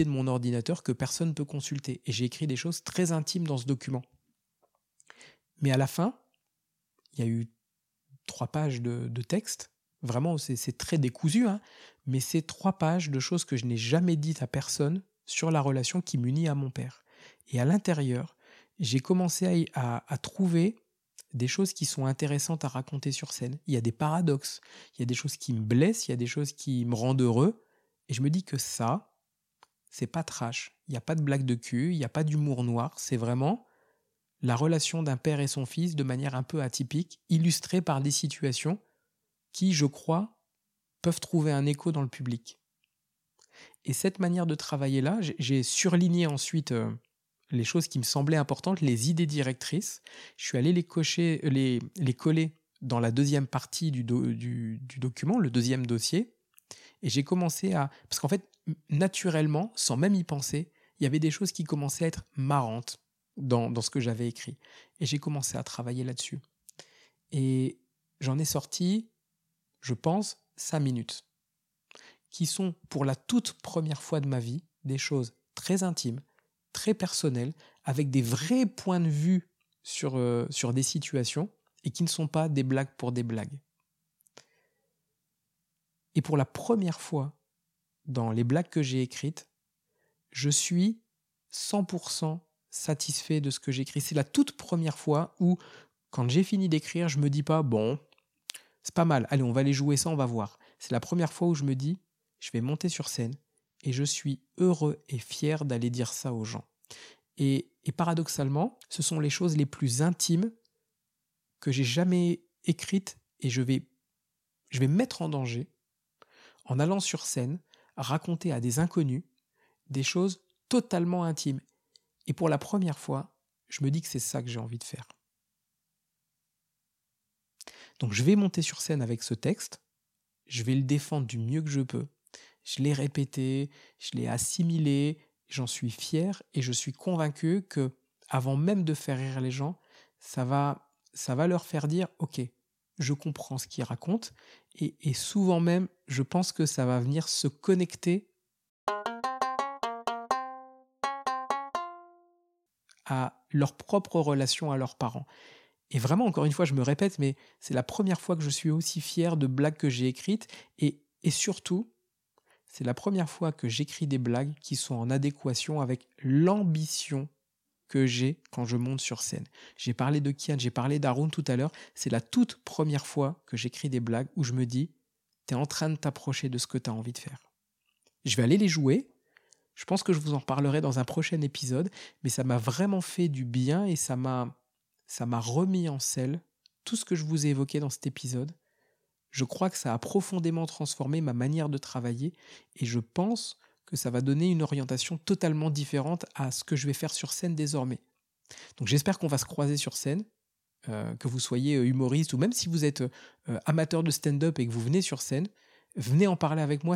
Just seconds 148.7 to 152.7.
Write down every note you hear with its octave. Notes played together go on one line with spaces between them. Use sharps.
G#3
A#3
C4
C4
C#4
A#3
A#3
C4
C#4
C4
C#4
F4